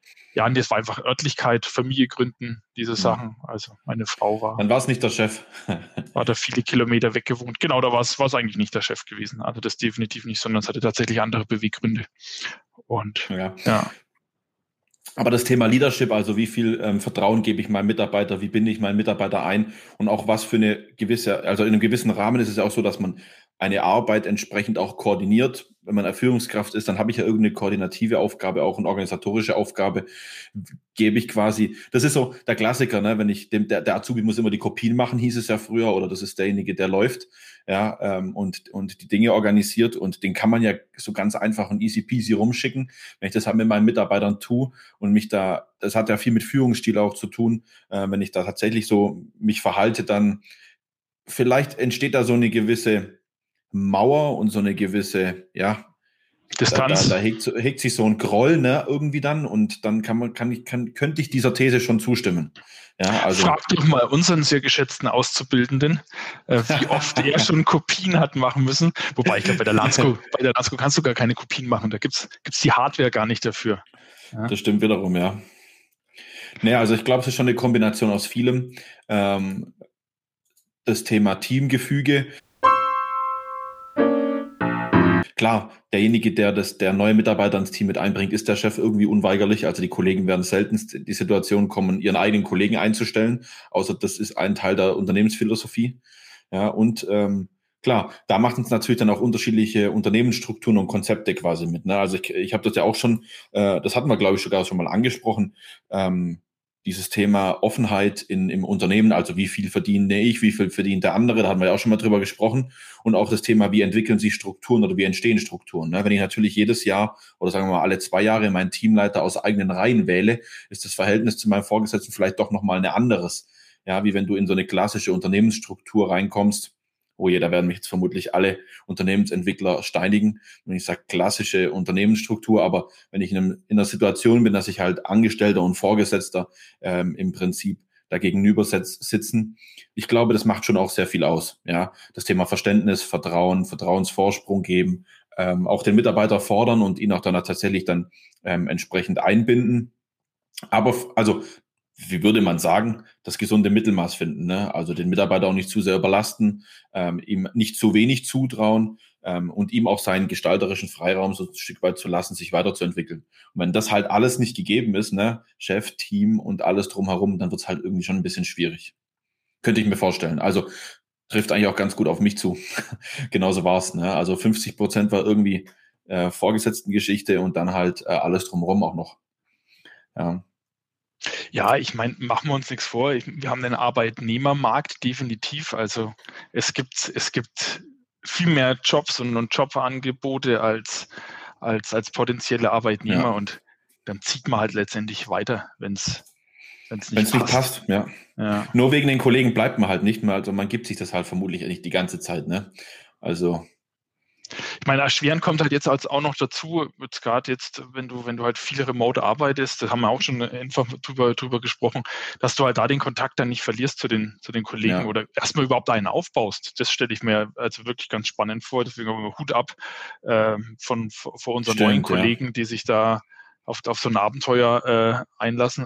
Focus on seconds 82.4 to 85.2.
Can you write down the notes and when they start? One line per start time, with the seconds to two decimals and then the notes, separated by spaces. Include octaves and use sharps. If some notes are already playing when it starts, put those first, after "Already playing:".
82.63 C5 C6 C#6 E6
83.96 A#3 C#4 D4
84.61 A#1
84.93 A1 F2 G#2